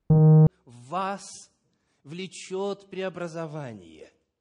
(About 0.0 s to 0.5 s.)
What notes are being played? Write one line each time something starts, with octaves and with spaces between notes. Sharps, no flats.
D#3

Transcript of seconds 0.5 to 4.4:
вас влечет преобразование,